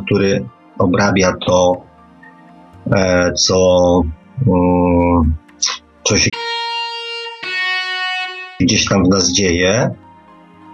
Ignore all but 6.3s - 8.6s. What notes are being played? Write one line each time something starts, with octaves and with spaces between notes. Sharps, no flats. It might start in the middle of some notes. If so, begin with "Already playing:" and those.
A#4
F#4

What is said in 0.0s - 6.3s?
który obrabia to, e, co, mm, co się